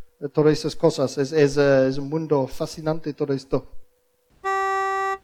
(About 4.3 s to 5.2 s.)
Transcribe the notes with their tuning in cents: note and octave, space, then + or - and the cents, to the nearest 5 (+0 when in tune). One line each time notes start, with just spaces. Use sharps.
G4 -20